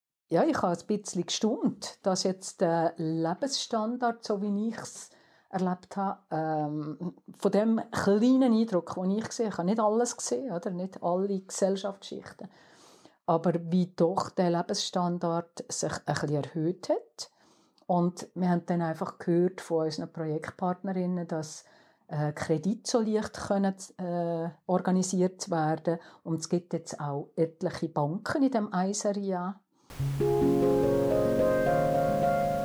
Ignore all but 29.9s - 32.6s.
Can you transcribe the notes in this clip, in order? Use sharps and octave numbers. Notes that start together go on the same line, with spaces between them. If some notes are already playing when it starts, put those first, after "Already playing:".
C#3
F4 G#4
F#3 A#3 C#4 F4
G#4 C5
A#2 A#4 C#5
C5 D#5
F#3 A#3
C5 D#5
D#3 C#5 F5
C#5 F5
G#3
C#5 F5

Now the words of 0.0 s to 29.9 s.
ja, ich habe ein bisschen gestaunt, dass jetzt der Lebensstandard, so wie ich es erlebt habe, ähm, von dem kleinen Eindruck, den ich gesehen habe, ich habe nicht alles gesehen, oder? nicht alle Gesellschaftsschichten, aber wie doch der Lebensstandard sich ein bisschen erhöht hat. Und wir haben dann einfach gehört von unseren Projektpartnerinnen, dass äh, Kredite so leicht können, äh, organisiert werden und es gibt jetzt auch etliche Banken in dem Eiseria,